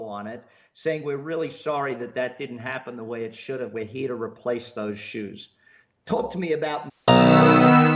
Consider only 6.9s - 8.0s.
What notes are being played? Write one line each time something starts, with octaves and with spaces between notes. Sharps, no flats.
B1 D#3 B3 A#5 E6